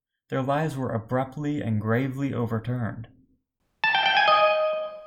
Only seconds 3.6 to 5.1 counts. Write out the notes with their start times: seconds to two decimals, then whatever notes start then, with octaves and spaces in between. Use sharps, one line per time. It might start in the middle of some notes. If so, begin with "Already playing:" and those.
3.84 A5
3.95 G5
4.06 G5
4.17 G#5
4.28 D#5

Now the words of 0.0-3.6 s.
Their lives were abruptly and gravely overturned.